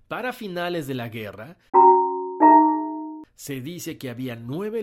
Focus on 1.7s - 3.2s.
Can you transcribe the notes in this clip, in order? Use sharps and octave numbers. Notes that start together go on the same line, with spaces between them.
C#4 F#4 A#5
D#4 G#4 E5 A#5